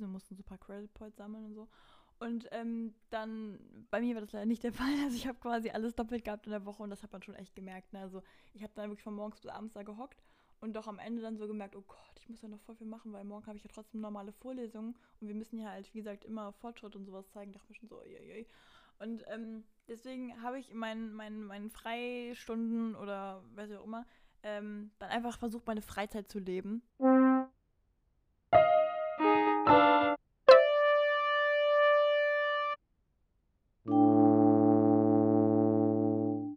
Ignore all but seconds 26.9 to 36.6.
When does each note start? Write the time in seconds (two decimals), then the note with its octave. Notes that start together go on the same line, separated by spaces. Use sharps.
27.02 C4
28.53 D#5 F5
29.19 D#4 G#4
29.67 D4 B4 F5 A5 E6
30.49 C5 D5 E5
33.88 A2 D4 G5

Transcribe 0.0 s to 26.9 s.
Wir mussten so ein paar Credit Points sammeln und so. Und ähm, dann, bei mir war das leider nicht der Fall. Also ich habe quasi alles doppelt gehabt in der Woche und das hat man schon echt gemerkt. Ne? Also ich habe dann wirklich von morgens bis abends da gehockt und doch am Ende dann so gemerkt, oh Gott, ich muss ja noch voll viel machen, weil morgen habe ich ja trotzdem normale Vorlesungen und wir müssen ja halt, wie gesagt, immer Fortschritt und sowas zeigen. Da dachte ich mir schon so, oi, Und ähm, deswegen habe ich in meinen, meinen, meinen Freistunden oder weiß ich auch immer, ähm, dann einfach versucht, meine Freizeit zu leben.